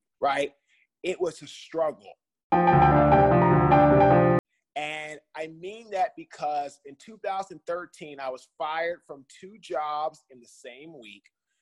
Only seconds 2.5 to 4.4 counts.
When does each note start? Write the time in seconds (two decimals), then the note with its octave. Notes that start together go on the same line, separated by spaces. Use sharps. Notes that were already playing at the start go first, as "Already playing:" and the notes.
2.52 F3 G5
2.67 G5
2.72 D2
2.82 G5
2.91 D4 F5
3.12 C3 G5
3.31 F3
3.42 A#5
3.51 D2
3.71 D4 G5
3.91 C3
4.00 G5
4.10 F3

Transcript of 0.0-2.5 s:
right? It was a struggle.